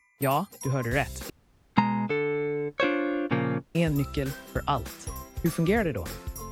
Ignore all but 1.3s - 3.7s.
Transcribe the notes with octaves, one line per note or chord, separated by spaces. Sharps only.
B2 G#3 A#5
D3 A4
D4 F4 C5 C#5
A#2 C#3 F3 A#3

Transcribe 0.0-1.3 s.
Ja, du hörde rätt.